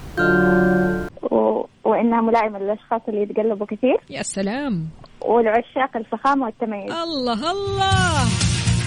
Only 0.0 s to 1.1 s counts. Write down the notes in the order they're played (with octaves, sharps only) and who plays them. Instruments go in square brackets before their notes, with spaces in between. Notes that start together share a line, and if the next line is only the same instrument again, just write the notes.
[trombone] D3 [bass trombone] F#3 [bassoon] F4 [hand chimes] D#5 F6 G6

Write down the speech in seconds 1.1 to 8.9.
و... وإنها ملائمة للأشخاص اللي يتقلبوا كثير. يا سلام. والعشاق الفخامة والتميز. الله الله.